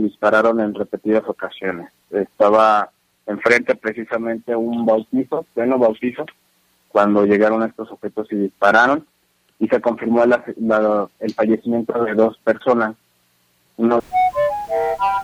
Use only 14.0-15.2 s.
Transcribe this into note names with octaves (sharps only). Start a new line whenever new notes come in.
F#5
D5 C6
G#5
A#4 E5 G5
G5 B5 F6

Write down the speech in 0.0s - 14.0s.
dispararon en repetidas ocasiones. Estaba enfrente precisamente un bautizo, pleno bautizo, cuando llegaron estos objetos y dispararon y se confirmó el fallecimiento de dos personas, uno